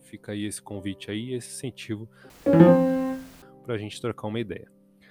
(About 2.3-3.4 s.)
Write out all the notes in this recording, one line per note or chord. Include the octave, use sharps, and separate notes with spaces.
C#4
E3
F3
C4